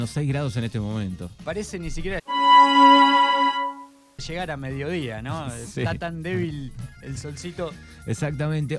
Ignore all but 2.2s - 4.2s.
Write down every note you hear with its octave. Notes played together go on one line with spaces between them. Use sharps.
C#4 B5